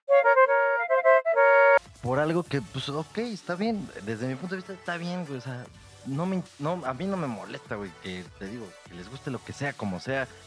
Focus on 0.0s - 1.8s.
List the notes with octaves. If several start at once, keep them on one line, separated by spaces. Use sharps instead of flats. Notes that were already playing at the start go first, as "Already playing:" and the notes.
C#5 F5
A#4 C#5
C5
A#4 C#5
F5
C5 E5
F5
C5 E5
E5
A#4 C#5